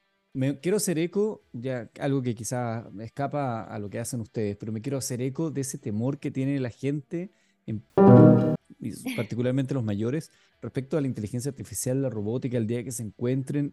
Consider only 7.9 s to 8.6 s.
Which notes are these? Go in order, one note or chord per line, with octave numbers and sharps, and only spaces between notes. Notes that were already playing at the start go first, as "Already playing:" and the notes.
G3
B2
D#3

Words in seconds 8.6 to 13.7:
particularmente los mayores, respecto a la inteligencia artificial, la robótica, el día que se encuentren